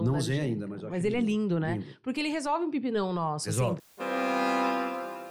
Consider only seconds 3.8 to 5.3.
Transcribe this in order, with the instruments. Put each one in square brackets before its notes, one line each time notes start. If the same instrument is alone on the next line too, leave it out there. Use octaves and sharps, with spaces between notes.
[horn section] E3 G3 B3 C4 F4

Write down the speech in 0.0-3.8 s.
Não usei ainda, mas eu acho Mas ele é lindo, né? lindo. Porque ele resolve um pepinão nosso, assim, Resolve.